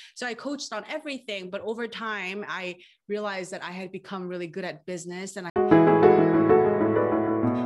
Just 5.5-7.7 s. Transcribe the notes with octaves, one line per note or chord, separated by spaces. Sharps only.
G#3 F#4
E3 E4 G#4
A2 E4 G#4
G#3 F#4 A4
E3
A2
A2 F#4 A4
G#3
A2
G#3 B4 D5
A2
A2
B2